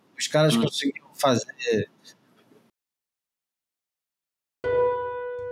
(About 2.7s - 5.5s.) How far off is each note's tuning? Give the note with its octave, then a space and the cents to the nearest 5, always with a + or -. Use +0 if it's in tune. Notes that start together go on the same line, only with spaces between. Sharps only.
B4 -10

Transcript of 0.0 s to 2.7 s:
Os caras hum. conseguiram fazer.